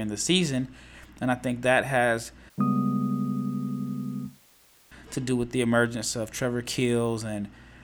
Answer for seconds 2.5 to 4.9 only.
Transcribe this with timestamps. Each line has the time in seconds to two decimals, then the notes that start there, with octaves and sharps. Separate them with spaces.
2.58 C#3 G3 G#3 B3 D#6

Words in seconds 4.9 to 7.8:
to do with the emergence of Trevor Keels and